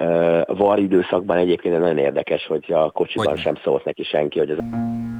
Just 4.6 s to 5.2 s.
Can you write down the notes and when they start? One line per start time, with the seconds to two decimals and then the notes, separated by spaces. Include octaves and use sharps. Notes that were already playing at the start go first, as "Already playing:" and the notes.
Already playing: A#2
4.73 A#2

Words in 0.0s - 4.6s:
Var időszakban egyébként nagyon érdekes, hogy a kocsiban hogy sem szólt neki senki, hogy az